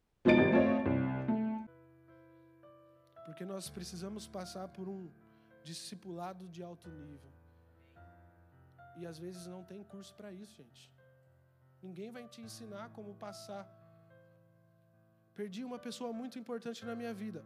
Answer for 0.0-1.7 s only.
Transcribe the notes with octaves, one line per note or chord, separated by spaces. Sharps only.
B2 F3 G#3 D#4 A6 D7
G#1 G3
A3 C4 F4 C#5 D#5
C2
A3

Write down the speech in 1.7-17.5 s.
Porque nós precisamos passar por um discipulado de alto nível. E às vezes não tem curso para isso, gente. Ninguém vai te ensinar como passar. Perdi uma pessoa muito importante na minha vida.